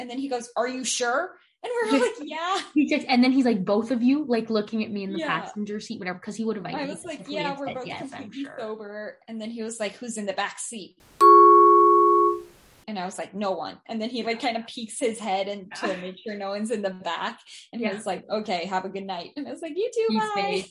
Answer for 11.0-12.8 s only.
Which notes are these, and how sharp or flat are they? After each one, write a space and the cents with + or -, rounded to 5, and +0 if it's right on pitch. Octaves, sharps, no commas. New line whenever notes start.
F4 +0 G#4 +0 C#6 +0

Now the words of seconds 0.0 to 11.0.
And then he goes, Are you sure? And we are like, yeah. He just, and then he's like, both of you, like looking at me in the yeah. passenger seat, whatever, because he would have. I was like, yeah, we're both yes, completely sure. sober. And then he was like, who's in the back seat?